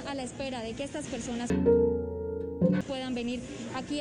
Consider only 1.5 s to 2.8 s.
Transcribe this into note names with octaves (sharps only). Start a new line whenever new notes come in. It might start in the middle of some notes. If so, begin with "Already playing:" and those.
Already playing: E2 C#3 F#3 A4
A#4
D3 F#3 C5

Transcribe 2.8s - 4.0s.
puedan venir aquí